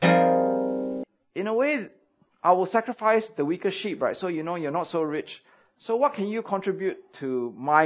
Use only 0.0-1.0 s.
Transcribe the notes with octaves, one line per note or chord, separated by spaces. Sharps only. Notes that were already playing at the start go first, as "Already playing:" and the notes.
F3 G3 C4 D#4 G#4 A#4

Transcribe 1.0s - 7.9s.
in a way, I will sacrifice the weaker sheep, right? So you know you're not so rich. So what can you contribute to my